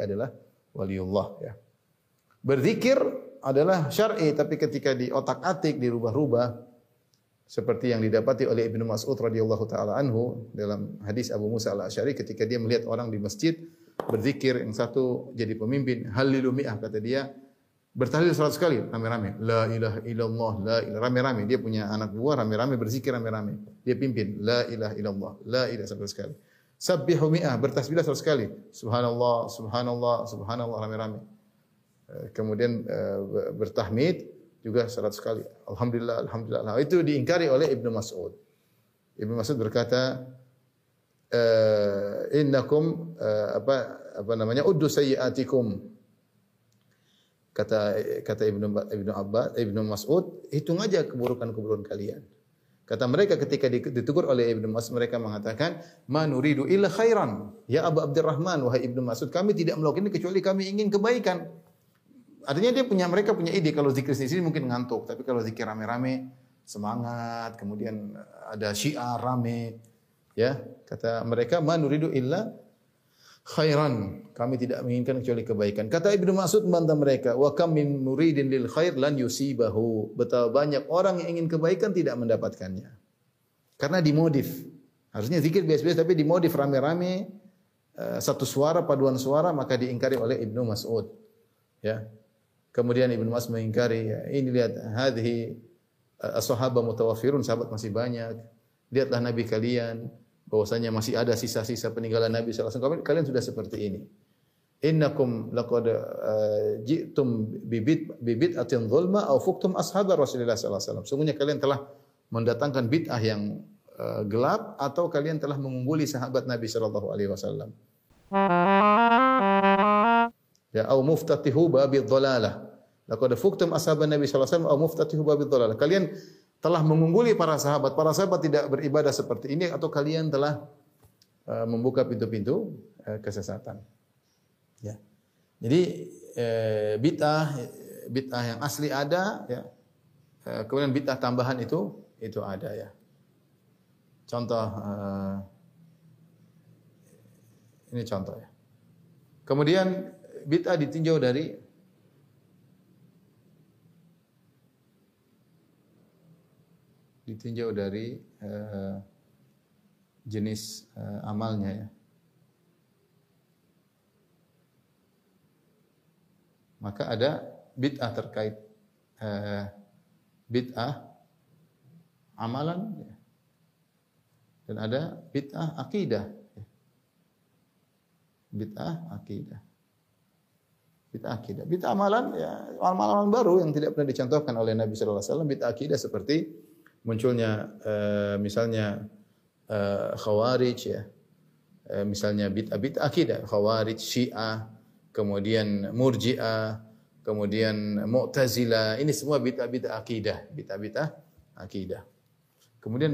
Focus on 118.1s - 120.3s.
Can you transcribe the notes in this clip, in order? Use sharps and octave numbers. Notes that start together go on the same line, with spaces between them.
G3
F3
G3
G#3
A#3
A#3
C4
G3
G3
G3
G#3
A#3